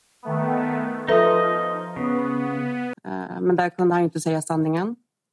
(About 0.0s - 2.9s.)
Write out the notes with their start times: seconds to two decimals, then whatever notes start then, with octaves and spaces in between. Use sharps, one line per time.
0.23 D#3 A3 B3
1.08 F3 D#4 A4 B4 D#5 E5
1.96 C#3 B3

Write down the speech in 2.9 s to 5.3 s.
Ehm, men där kunde han inte säga sanningen.